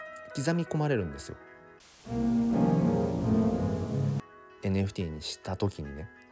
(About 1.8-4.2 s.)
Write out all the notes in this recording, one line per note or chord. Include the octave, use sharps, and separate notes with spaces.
C2 A#3
C3 D#3 F3 G3 A#3 C#4
E2 A#2 G3
A1 F#2 C3 F3 A3 A#3
G#2 E3 G#3
G#2 C#3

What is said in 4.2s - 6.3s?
NFT にした時にね